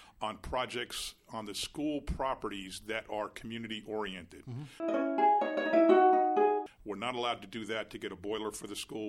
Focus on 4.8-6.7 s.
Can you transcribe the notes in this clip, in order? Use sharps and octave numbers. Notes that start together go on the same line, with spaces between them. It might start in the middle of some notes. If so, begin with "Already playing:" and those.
Already playing: E4
D#5
C#4 C#5
G#4
D#4 C#5
C#5
D#4
E4 E5
D#4 F#4 F#5
D#4
G#4